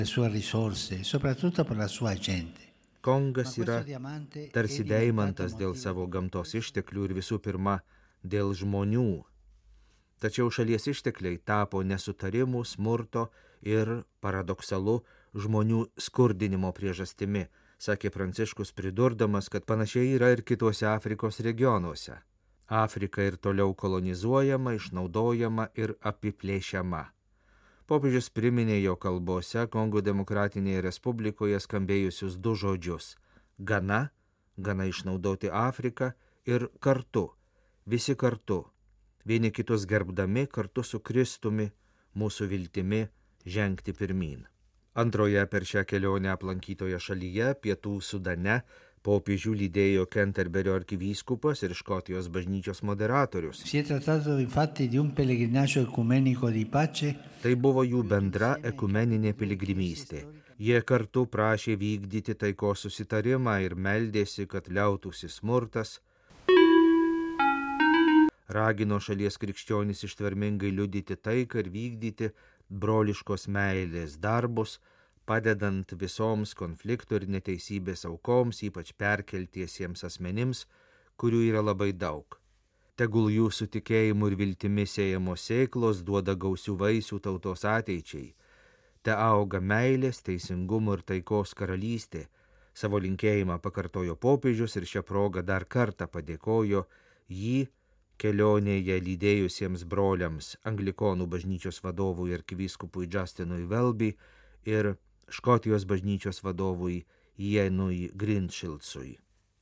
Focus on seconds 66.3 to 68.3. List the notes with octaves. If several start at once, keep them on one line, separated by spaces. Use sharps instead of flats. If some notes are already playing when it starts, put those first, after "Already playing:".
F#4
E4
C#4
D#4
E4
D#4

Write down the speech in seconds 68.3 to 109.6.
ragino šalies krikščionys ištvermingai liudyti taiką ir vykdyti broliškos meilės darbus, padedant visoms konfliktų ir neteisybės aukoms, ypač perkeltiesiems asmenims, kurių yra labai daug. Tegul jūsų tikėjimu ir viltimi siejamos sėklos duoda gausių vaisių tautos ateičiai. Te auga meilės, teisingumo ir taikos karalystė. Savo linkėjimą pakartojo popiežius ir šią progą dar kartą padėkojo jį kelionėje lydėjusiems broliams Anglikonų bažnyčios vadovui ir kivyskupui Justinui Velby ir Škotijos bažnyčios vadovui Jenui Grinšildsui.